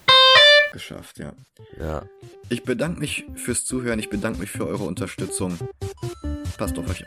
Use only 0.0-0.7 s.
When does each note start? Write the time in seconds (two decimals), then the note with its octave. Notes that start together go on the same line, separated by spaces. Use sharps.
0.09 C5
0.35 D5